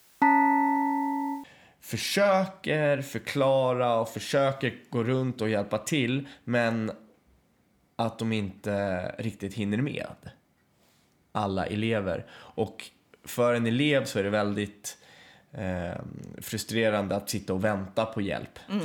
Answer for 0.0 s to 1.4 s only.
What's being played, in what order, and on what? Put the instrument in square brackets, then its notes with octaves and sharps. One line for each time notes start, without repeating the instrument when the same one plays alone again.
[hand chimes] C#4 A5 A#5 B6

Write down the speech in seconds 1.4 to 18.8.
försöker förklara och försöker gå runt och hjälpa till men att de inte riktigt hinner med alla elever. Och för en elev så är det väldigt eh, frustrerande att sitta och vänta på hjälp mm.